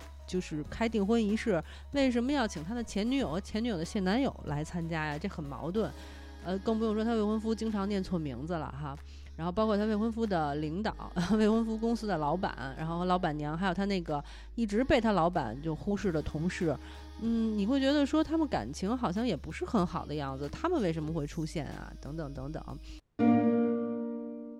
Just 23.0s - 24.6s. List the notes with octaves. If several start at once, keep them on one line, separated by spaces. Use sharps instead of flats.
A#3 D4